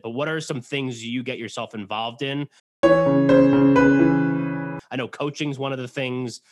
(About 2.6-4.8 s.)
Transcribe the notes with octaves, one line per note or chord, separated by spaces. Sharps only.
E3 C#5
C#3
C#3 C5
C#3
C#3 B4
E3